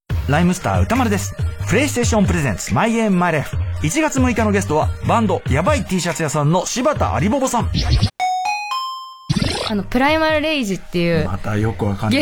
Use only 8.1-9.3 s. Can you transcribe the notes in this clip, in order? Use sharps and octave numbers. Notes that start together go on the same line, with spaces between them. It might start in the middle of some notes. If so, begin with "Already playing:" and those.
F#5
G#5
C6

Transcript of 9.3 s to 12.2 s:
あの、プライマルレイジっていうまたよくわかんない。